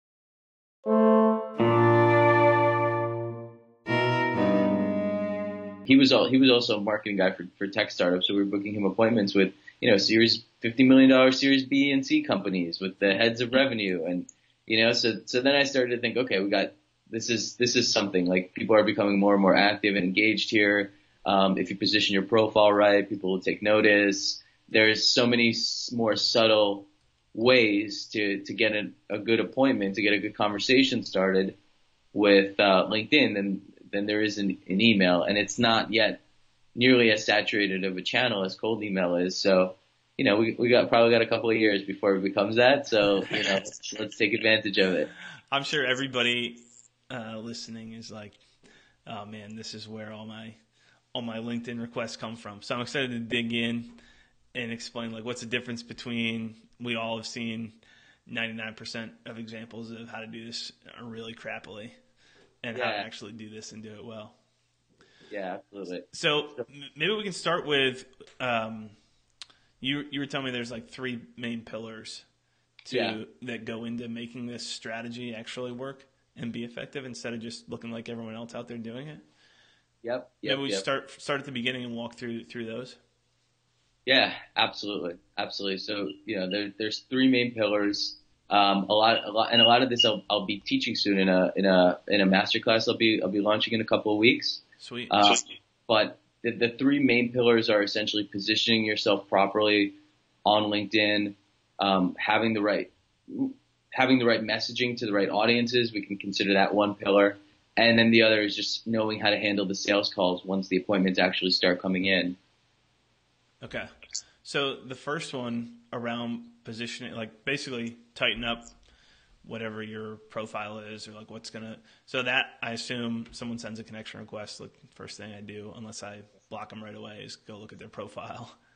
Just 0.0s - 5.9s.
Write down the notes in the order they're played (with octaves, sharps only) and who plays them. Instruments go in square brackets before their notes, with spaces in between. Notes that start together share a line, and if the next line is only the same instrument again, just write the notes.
[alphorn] A3 [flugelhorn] C5
[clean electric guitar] A#2 [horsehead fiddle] D4 D5
[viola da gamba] B2 E4 A#4
G2 B3 D#4
G#3